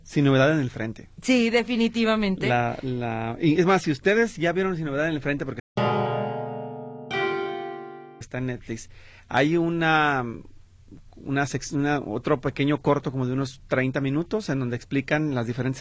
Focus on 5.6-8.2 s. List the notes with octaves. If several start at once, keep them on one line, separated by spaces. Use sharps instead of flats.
B2 D3 G#3 A#3
F4 G4 F#5 G5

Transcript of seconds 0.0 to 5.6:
Sin novedad en el frente. Sí, definitivamente. La, la, y es más, si ustedes ya vieron Sin novedad en el frente porque